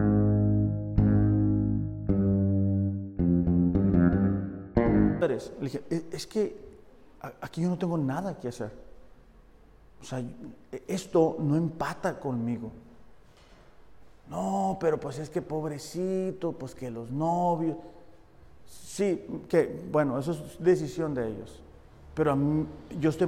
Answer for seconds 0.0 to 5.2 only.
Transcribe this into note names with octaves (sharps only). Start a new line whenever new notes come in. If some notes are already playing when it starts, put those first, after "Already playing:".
Already playing: G#1 G#2
G#1 G#2
G2
F2
F2
G2
F2
G2
A#2
G#1 G#2